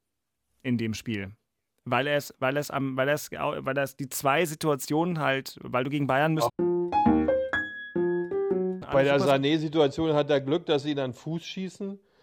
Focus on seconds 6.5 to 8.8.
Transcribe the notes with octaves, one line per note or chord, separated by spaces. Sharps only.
F3
G#5
D#2
C5
G#6
F3
G4
F#3